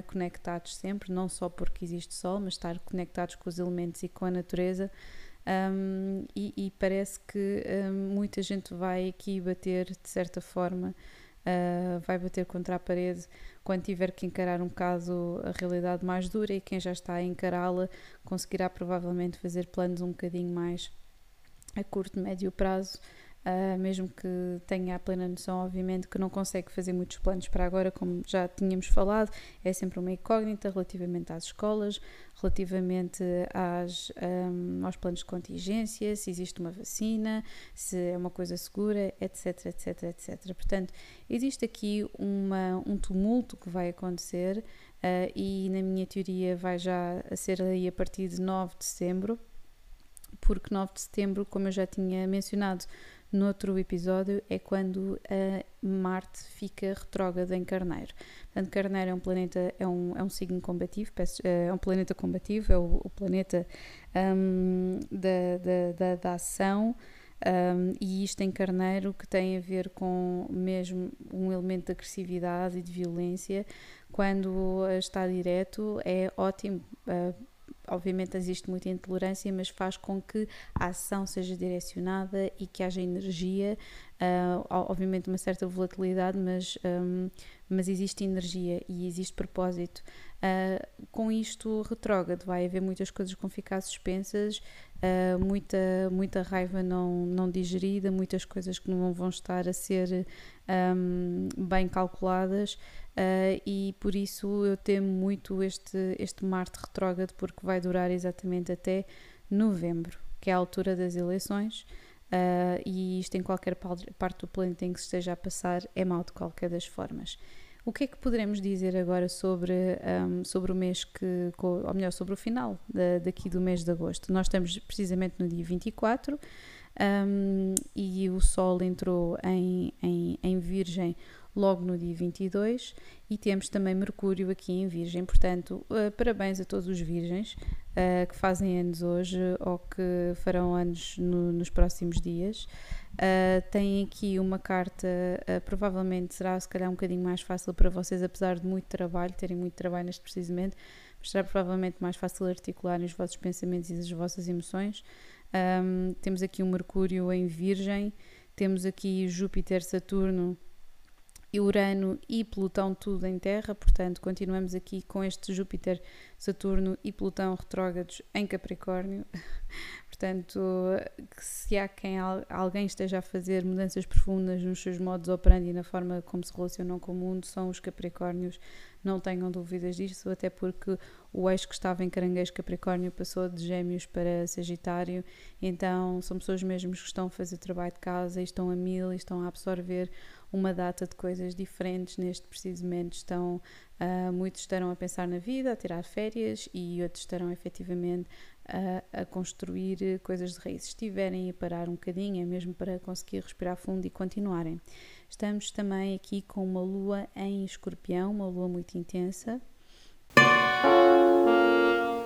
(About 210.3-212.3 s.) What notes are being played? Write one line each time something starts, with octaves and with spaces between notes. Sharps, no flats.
F#4 D5 C6
C#4 F4 A4
A#3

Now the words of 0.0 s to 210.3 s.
Conectados sempre, não só porque existe sol, mas estar conectados com os elementos e com a natureza. Um, e, e, parece que muita gente vai aqui bater de certa forma uh, vai bater contra a parede quando tiver que encarar um bocado a realidade mais dura e quem já está a encará-la conseguirá provavelmente fazer planos um bocadinho mais a curto, médio prazo Uh, mesmo que tenha a plena noção, obviamente, que não consegue fazer muitos planos para agora, como já tínhamos falado, é sempre uma incógnita relativamente às escolas, relativamente às, um, aos planos de contingência, se existe uma vacina, se é uma coisa segura, etc, etc, etc. Portanto, existe aqui uma, um tumulto que vai acontecer uh, e, na minha teoria, vai já ser aí a partir de 9 de setembro, porque 9 de setembro, como eu já tinha mencionado, no outro episódio é quando a Marte fica retrógrada em Carneiro. Portanto, Carneiro é um planeta, é um, é um signo combativo, eh, é um planeta combativo, é o, o planeta um, da, da, da, da, ação. Um, e isto em Carneiro que tem a ver com mesmo um elemento de agressividade e de violência, quando está direto é ótimo uh, obviamente existe muita intolerância, mas faz com que a ação seja direcionada e que haja energia, uh, obviamente uma certa volatilidade, mas, um, mas existe energia e existe propósito. Uh, com isto retrógrado vai haver muitas coisas que vão ficar suspensas, uh, muita, muita raiva não, não digerida, muitas coisas que não vão estar a ser um, bem calculadas e por isso eu temo muito este, este Marte retrógrado, porque vai durar exatamente até novembro, que é a altura das eleições. Uh, e isto em qualquer parte do planeta em que se esteja a passar é mau de qualquer das formas. O que é que poderemos dizer agora sobre, um, sobre o mês que, ou melhor, sobre o final da, daqui do mês de agosto? Nós estamos precisamente no dia 24 um, e o Sol entrou em, em, em Virgem logo no dia 22 e temos também Mercúrio aqui em Virgem. Portanto, uh, parabéns a todos os virgens uh, que fazem anos hoje ou que farão anos no, nos próximos dias. Uh, têm aqui uma carta, provavelmente será se calhar um bocadinho mais fácil para vocês, apesar de muito trabalho, terem muito trabalho neste precisamente, mas será provavelmente mais fácil articular os vossos pensamentos e as vossas emoções. Um, temos aqui o Mercúrio em Virgem, temos aqui Júpiter, Saturno Urano e Plutão tudo em Terra, portanto, continuamos aqui com este Júpiter, Saturno e Plutão retrógrados em Capricórnio. portanto, se há quem alguém esteja a fazer mudanças profundas nos seus modos operandi e na forma como se relacionam com o mundo, são os Capricórnios. Não tenham dúvidas disso, até porque o eixo que estava em Caranguejo Capricórnio passou de Gêmeos para Sagitário, então são pessoas mesmo que estão a fazer trabalho de casa e estão a mil e estão a absorver uma data de coisas diferentes neste preciso momento. Estão, uh, muitos estarão a pensar na vida, a tirar férias e outros estarão efetivamente a, a construir coisas de raiz. Se estiverem a parar um bocadinho, é mesmo para conseguir respirar fundo e continuarem. Estamos também aqui com uma lua em escorpião, uma lua muito intensa.